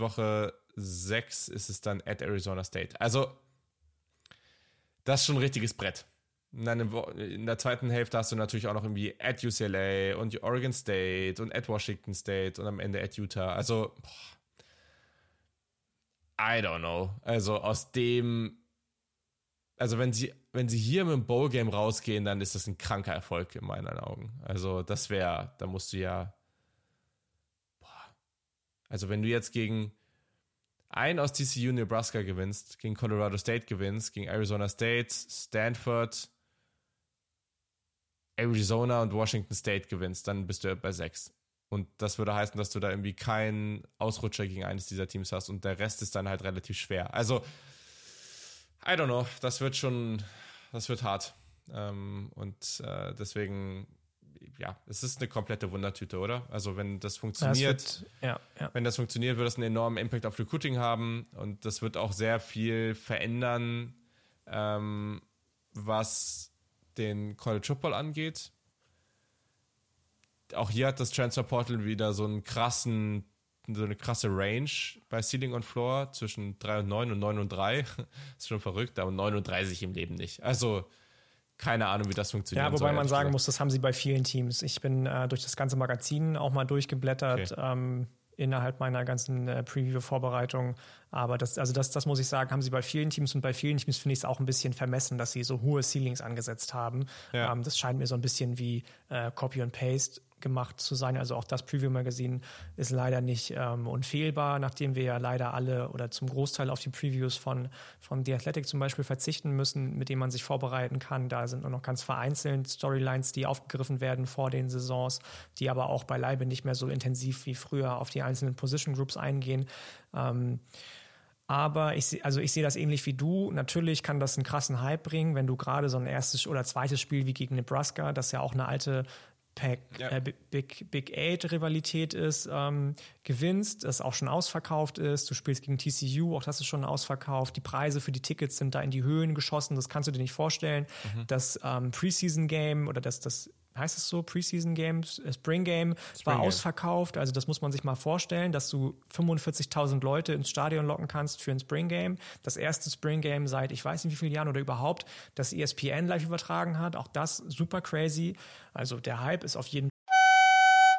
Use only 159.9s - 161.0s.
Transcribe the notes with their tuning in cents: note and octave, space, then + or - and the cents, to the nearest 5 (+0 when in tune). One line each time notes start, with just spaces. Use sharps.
F#5 +40